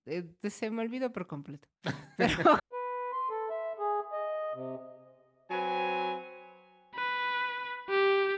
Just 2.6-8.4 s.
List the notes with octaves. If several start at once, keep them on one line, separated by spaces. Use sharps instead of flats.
B4
C6
A4
E5
G#4
D#5
C3
F#3 C4 B4 G#5
B4
G4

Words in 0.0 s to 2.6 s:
eh, se me olvidó por completo. Pero